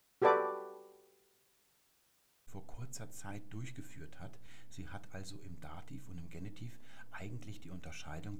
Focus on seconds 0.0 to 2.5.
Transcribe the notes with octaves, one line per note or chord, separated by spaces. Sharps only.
F#4 G4 A4 B4 D5 D6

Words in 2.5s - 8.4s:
vor kurzer Zeit durchgeführt hat. Sie hat also im Dativ und im Genitiv eigentlich die Unterscheidung